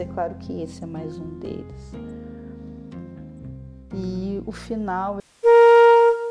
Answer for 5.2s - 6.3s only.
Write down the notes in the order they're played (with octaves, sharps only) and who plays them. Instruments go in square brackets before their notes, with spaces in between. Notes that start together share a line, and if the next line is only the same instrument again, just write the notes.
[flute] A#4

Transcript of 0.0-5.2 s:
claro que esse é mais um deles. E o final